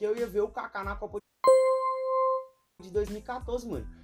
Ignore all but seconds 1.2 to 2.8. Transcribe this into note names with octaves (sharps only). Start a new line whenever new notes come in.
C5 C6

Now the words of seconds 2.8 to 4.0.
de 2014, mano.